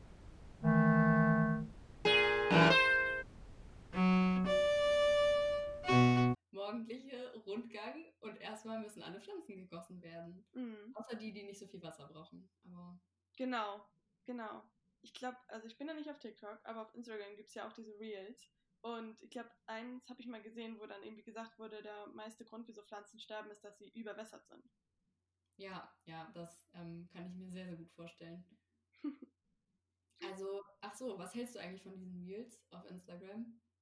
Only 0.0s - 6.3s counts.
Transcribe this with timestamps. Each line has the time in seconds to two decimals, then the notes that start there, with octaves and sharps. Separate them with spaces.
0.62 D#3 E3 A3
2.05 A#2 G#4
2.51 F#2 A#2 E3
2.70 C5
3.94 F#3
4.47 D5
5.85 B2 F#4